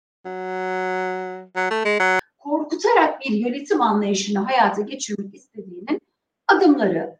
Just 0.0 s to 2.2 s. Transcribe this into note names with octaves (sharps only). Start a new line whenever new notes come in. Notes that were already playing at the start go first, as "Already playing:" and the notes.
F#3
F#3
A3
G#3
F#3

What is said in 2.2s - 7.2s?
korkutarak bir yönetim anlayışını hayata geçirmek istediğinin adımları.